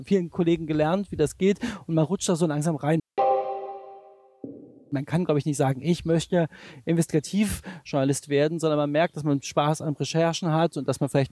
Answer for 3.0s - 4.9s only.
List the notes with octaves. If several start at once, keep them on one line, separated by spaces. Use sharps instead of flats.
G4 C5 C#5 D#5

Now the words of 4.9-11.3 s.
Man kann, glaube ich, nicht sagen, ich möchte Investigativjournalist werden, sondern man merkt, dass man Spaß an Recherchen hat und dass man vielleicht